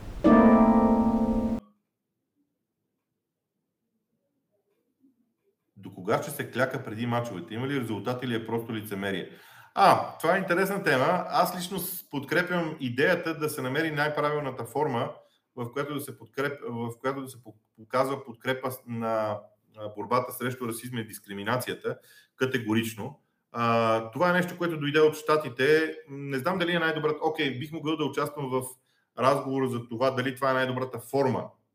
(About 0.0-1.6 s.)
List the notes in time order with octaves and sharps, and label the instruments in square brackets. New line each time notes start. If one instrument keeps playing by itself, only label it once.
[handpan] A3 A#3 C4 D#4 E4 D5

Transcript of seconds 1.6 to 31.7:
до кога ще се кляка преди мачовете? Има ли резултат или е просто лицемерие? А, това е интересна тема. Аз лично подкрепям идеята да се намери най-правилната форма, в която да се, подкреп, в която да се показва подкрепа на борбата срещу расизма и дискриминацията категорично. А, това е нещо, което дойде от щатите. Не знам дали е най-добрата. Окей, бих могъл да участвам в разговора за това дали това е най-добрата форма,